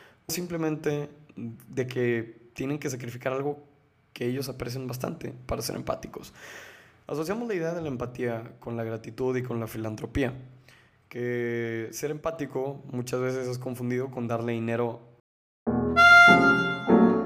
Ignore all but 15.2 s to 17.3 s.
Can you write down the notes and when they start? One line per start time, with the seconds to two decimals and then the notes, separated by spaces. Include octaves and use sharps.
15.67 E2 B2 G#3
15.97 F5
16.27 C#2 C3 F3 G#3 C#4
16.87 A#1 A#2 F#3 A3 C4